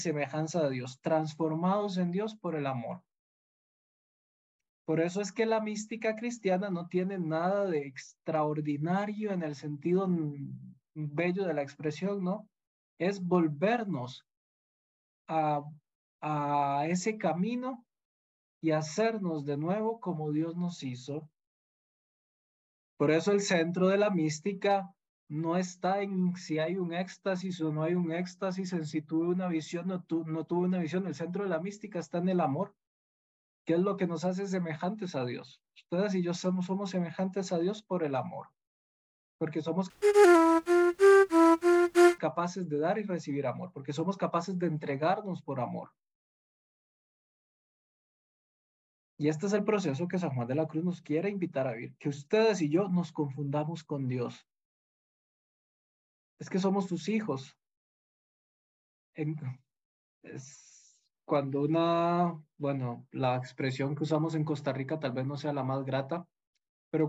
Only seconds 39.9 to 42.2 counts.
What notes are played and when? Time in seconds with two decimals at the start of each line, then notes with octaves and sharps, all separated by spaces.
40.03 G#4
40.14 G#4
40.24 F4
40.35 E4
40.67 F4
40.99 G4
41.31 E4
41.63 F4
41.95 F4